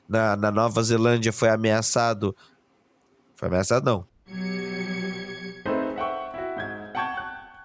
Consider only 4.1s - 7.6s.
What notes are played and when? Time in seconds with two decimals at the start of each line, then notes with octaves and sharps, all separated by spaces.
4.30 B2 F#3 G4 G#6 C#7
5.65 A3 C4 D#4 G#4 B4 C5
5.96 E5 F#5 G5 C#6
6.34 E4 F#4
6.56 G#2 G6 G#6
6.95 F#5 G5 A5 C#6 G6 G#6
7.17 F#6